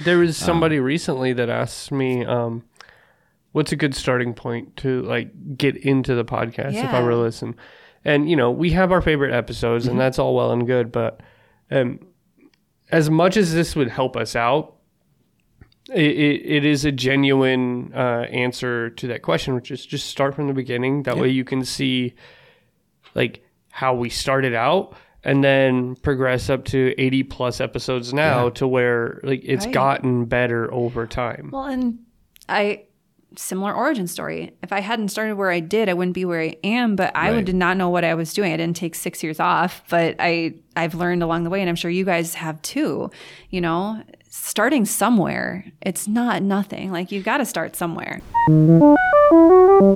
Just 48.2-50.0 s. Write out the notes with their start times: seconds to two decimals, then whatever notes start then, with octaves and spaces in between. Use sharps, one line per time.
48.34 A#5
48.47 D#3
48.68 E3
48.81 D4
48.96 F#5
49.13 D5
49.31 E4
49.49 F#4
49.68 G4
49.80 G3